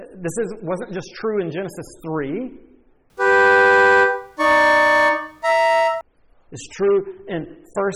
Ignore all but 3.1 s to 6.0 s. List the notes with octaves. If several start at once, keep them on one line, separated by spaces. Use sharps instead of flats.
G4 B4
D#4 D5 C#6
E5 A#5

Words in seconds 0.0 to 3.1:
this is, wasn't just true in Genesis 3.